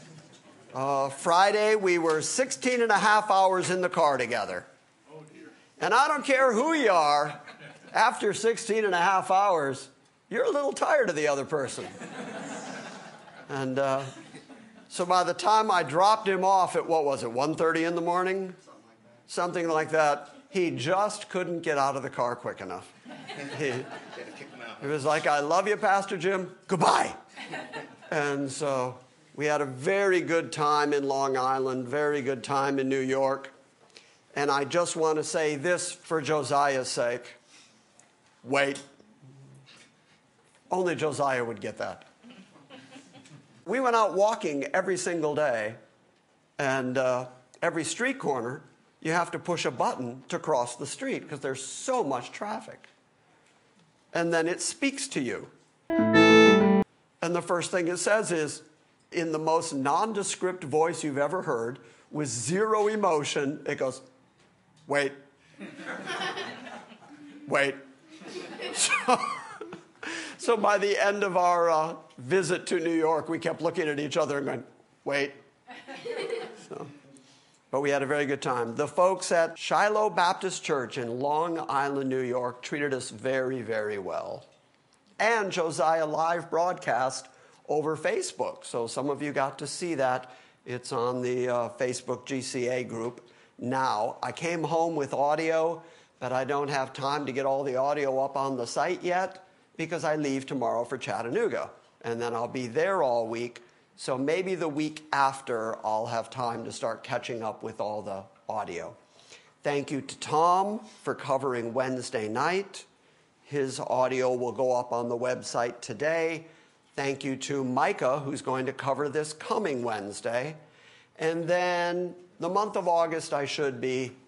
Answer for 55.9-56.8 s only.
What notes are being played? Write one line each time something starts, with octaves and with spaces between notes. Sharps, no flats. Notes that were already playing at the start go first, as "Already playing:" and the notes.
Already playing: E4
A2
E3 A4
A3
G3
G3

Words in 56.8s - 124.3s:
And the first thing it says is, in the most nondescript voice you've ever heard, with zero emotion, it goes, wait. wait. So, so, by the end of our uh, visit to New York, we kept looking at each other and going, wait. So, but we had a very good time. The folks at Shiloh Baptist Church in Long Island, New York treated us very, very well and Josiah live broadcast over Facebook. So some of you got to see that. It's on the uh, Facebook GCA group now. I came home with audio, but I don't have time to get all the audio up on the site yet because I leave tomorrow for Chattanooga. And then I'll be there all week. So maybe the week after, I'll have time to start catching up with all the audio. Thank you to Tom for covering Wednesday night. His audio will go up on the website today. Thank you to Micah, who's going to cover this coming Wednesday. And then the month of August, I should be